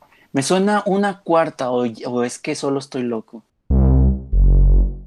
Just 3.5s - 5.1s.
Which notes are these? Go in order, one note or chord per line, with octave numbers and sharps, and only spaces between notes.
C2
F#1